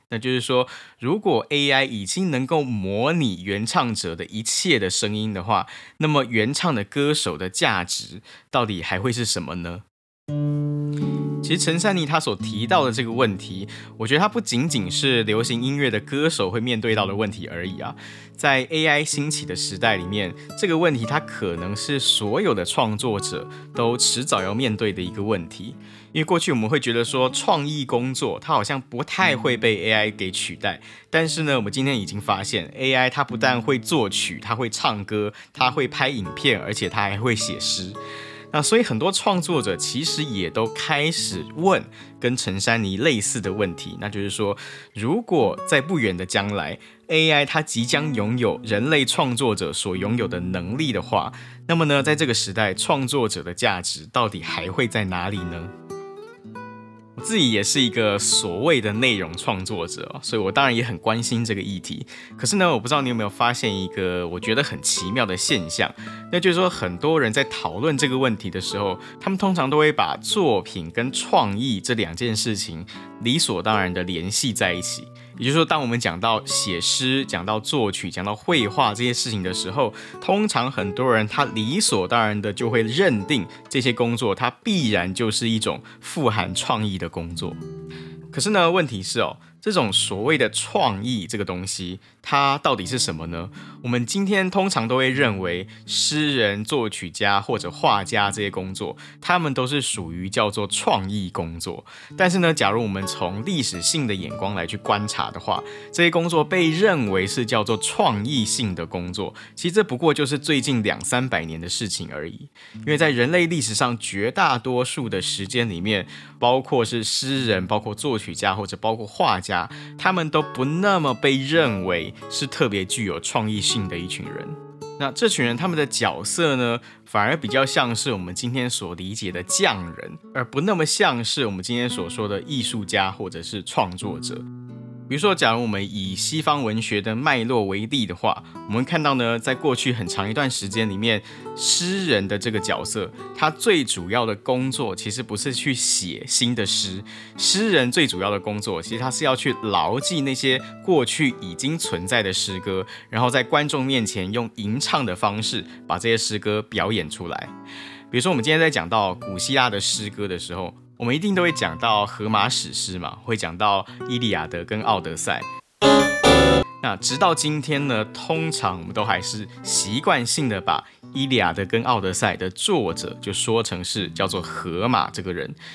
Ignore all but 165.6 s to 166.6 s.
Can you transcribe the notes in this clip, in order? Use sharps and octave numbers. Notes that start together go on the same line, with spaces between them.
G#3 C#4 D4
D5
A1 D2 B3 D4 A4 D6